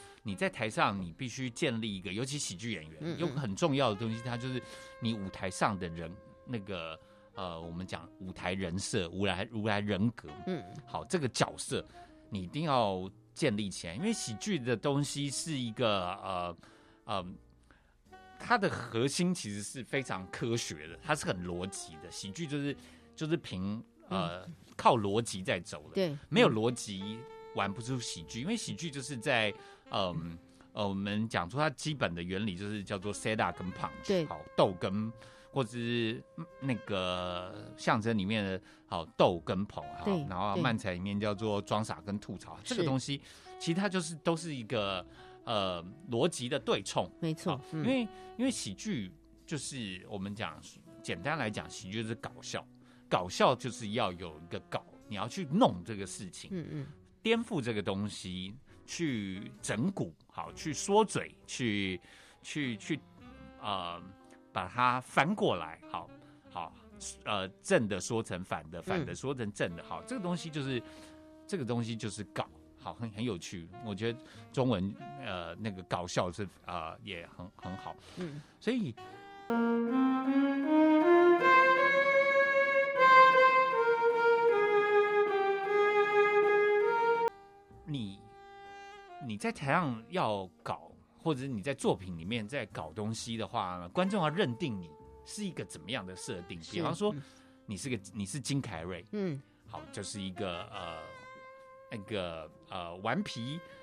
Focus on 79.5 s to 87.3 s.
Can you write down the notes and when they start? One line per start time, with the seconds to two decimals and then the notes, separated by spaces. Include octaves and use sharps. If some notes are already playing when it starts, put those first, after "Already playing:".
Already playing: A#3
79.89 C4
80.28 C#4
80.66 D#4
81.05 F4
81.43 C5
81.82 C#5
82.97 C5
83.36 C5
83.74 A#4
84.13 A#4
84.52 G#4
85.29 G4
85.67 G#4
86.45 G#4
86.83 A#4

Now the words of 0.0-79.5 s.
你在台上你必须建立一个，尤其喜剧演员有个很重要的东西，它就是你舞台上的人那个呃，我们讲舞台人设、舞台舞台人格，嗯。好，这个角色你一定要建立起来，因为喜剧的东西是一个呃呃，它的核心其实是非常科学的，它是很逻辑的。喜剧就是就是凭呃、靠逻辑在走的，对，没有逻辑玩不出喜剧，因为喜剧就是在嗯 呃我们讲出它基本的原理就是叫做 set up 跟 punch，对。好逗跟或者是那个象征里面的好逗跟捧，好对，对。然后漫才里面叫做装傻跟吐槽，这个是。东西其实它就是都是一个呃逻辑的对冲，没错，嗯。因为因为喜剧就是我们讲简单来讲，喜剧就是搞笑，搞笑就是要有一个搞，你要去弄这个事情，嗯嗯。颠覆这个东西，去整蛊，好去缩嘴，去去去呃把它翻过来，好好呃正的说成反的，反的说成正的，好，这个东西就是这个东西就是搞。好，很很有趣。我觉得中文呃那个搞笑是啊、也很很好。嗯，所以